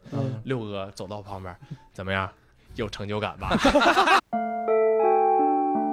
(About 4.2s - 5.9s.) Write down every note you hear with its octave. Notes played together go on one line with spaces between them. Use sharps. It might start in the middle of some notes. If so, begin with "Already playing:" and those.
A3 F5
A4 E5
G#5
F#4 G5
D4
A3